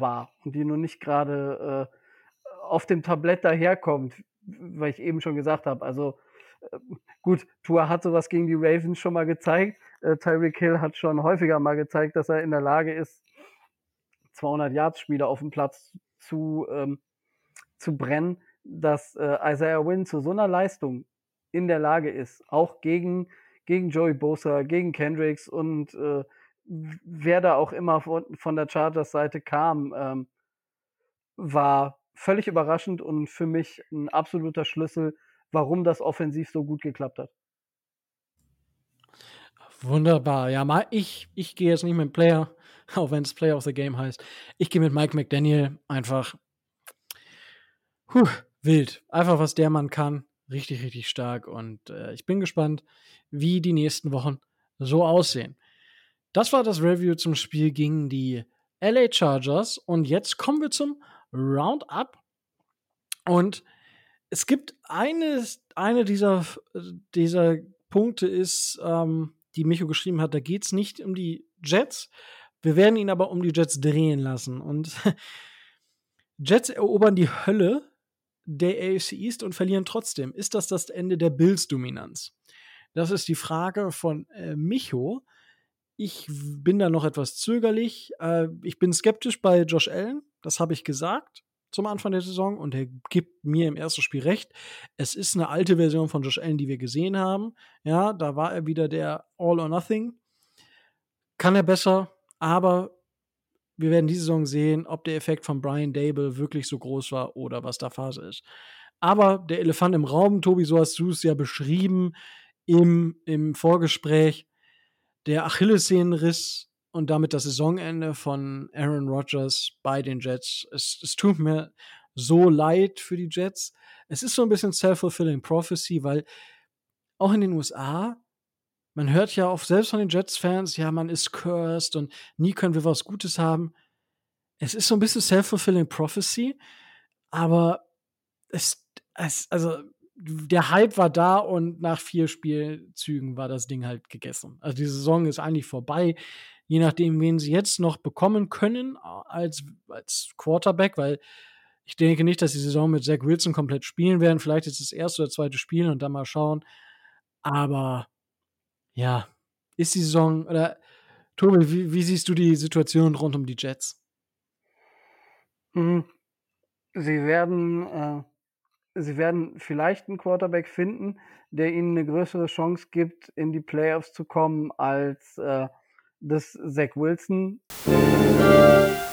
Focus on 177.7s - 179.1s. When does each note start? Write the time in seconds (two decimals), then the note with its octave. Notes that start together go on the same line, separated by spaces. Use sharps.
177.87 D2 G#2 F3 G#3 A5
178.39 D4 G4 B4 D5 F5